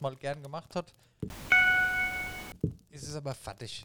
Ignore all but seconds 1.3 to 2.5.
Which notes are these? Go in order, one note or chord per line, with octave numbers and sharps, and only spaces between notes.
F#5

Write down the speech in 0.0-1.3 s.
man gern gemacht hat.